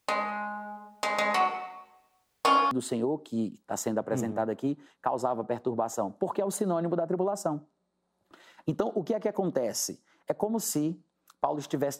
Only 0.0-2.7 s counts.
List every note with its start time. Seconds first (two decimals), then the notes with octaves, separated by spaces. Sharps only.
0.08 G#3
1.03 G#3
1.18 G#3
1.34 F#3
2.45 C#4 F4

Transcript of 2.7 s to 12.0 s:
do Senhor, que está sendo apresentada uhum. aqui, causava perturbação? Porque é o sinônimo da tribulação. Então, o que é que acontece? É como se Paulo estivesse